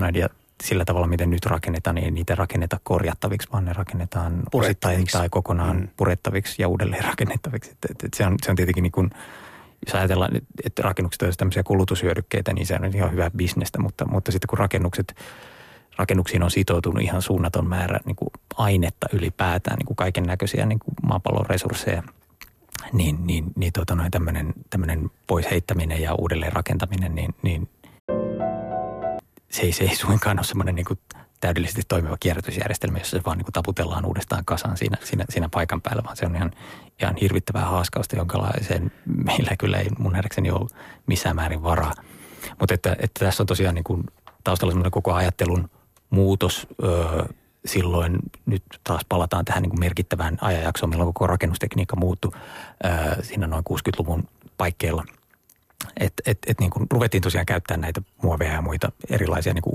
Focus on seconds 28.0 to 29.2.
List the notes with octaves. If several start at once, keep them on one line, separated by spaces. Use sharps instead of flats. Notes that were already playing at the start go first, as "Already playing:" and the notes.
B1 A2 E3 C5 D5
E5 F#5
E5 F#5
E5 F#5